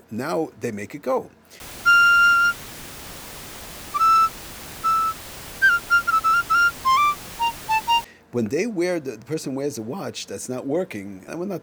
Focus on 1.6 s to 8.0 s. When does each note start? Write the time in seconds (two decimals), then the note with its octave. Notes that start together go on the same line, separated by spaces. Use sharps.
1.86 F6
3.94 D6
3.99 E6
4.84 E6
5.62 G6
5.69 F6
5.91 F6
6.08 F6
6.12 E6
6.24 E6
6.34 F6
6.50 E6
6.55 F6
6.85 C6
6.97 D6
7.40 A#5
7.69 A5
7.88 A#5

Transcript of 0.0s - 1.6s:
Now they make it go